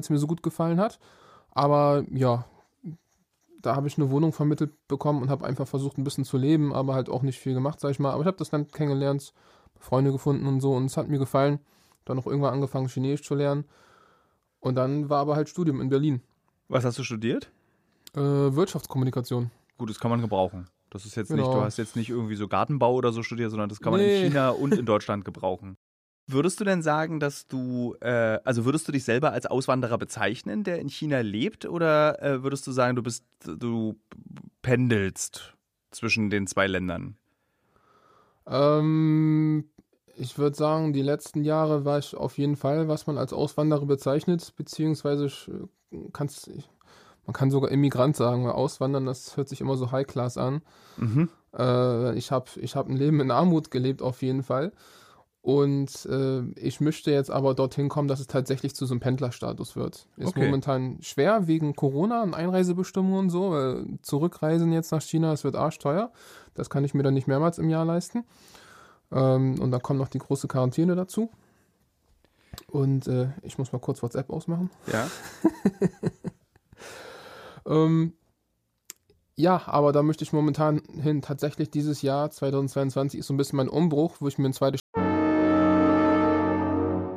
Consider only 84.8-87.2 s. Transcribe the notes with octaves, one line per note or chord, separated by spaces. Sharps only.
F#2 C#3 A#3 D#4 A4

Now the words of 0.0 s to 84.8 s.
es mir so gut gefallen hat. Aber ja, da habe ich eine Wohnung vermittelt bekommen und habe einfach versucht, ein bisschen zu leben, aber halt auch nicht viel gemacht, sag ich mal. Aber ich habe das Land kennengelernt, Freunde gefunden und so und es hat mir gefallen. Dann auch irgendwann angefangen, Chinesisch zu lernen. Und dann war aber halt Studium in Berlin. Was hast du studiert? Äh, Wirtschaftskommunikation. Gut, das kann man gebrauchen. Das ist jetzt Genau. nicht, du hast jetzt nicht irgendwie so Gartenbau oder so studiert, sondern das kann man Nee. in China und in Deutschland gebrauchen. Würdest du denn sagen, dass du, äh, also würdest du dich selber als Auswanderer bezeichnen, der in China lebt, oder äh, würdest du sagen, du bist, du pendelst zwischen den zwei Ländern? Ähm, ich würde sagen, die letzten Jahre war ich auf jeden Fall, was man als Auswanderer bezeichnet, beziehungsweise sch- kann's, ich- man kann sogar Immigrant sagen, weil Auswandern, das hört sich immer so High-Class an. Mhm. Äh, ich habe ich hab ein Leben in Armut gelebt, auf jeden Fall. Und äh, ich möchte jetzt aber dorthin kommen, dass es tatsächlich zu so einem Pendlerstatus wird. Ist Okay. momentan schwer wegen Corona und Einreisebestimmungen und so. Weil zurückreisen jetzt nach China, es wird arschteuer. Das kann ich mir dann nicht mehrmals im Jahr leisten. Ähm, und dann kommt noch die große Quarantäne dazu. Und äh, ich muss mal kurz WhatsApp ausmachen. Ja. Ähm, ja, aber da möchte ich momentan hin. Tatsächlich dieses Jahr 2022 ist so ein bisschen mein Umbruch, wo ich mir ein zweites